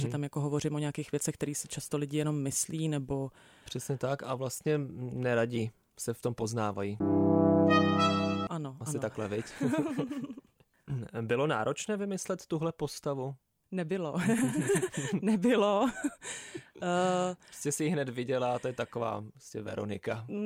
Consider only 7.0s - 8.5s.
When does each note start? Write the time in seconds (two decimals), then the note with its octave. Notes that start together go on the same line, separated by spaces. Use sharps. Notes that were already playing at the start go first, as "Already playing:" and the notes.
Already playing: G2 E3
7.68 D#5
7.98 E5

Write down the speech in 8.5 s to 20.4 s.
Ano, Asi ano. takhle, viď? Bylo náročné vymyslet tuhle postavu? Nebylo. Nebylo. Uh, prostě si ji hned viděla, to je taková prostě Veronika.